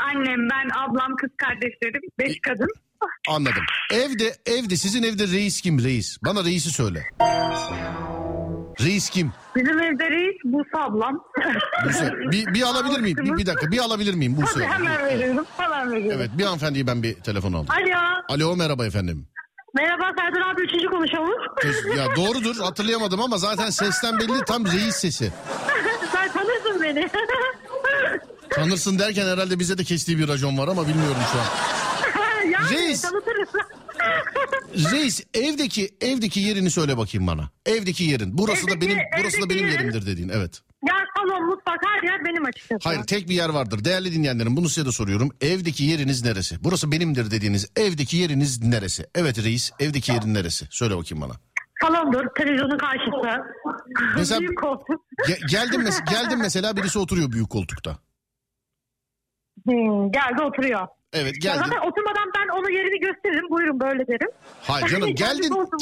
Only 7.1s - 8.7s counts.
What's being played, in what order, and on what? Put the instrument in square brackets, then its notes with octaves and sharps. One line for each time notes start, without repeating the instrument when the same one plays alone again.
[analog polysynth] B2 E3 G6 [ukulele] E4 F5 A#5
[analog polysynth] D6 D#6
F2 E3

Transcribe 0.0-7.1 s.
Annem, ben, ablam, kız kardeşlerim. Beş kadın. Anladım. Evde evde sizin evde reis kim reis? Bana reisi söyle.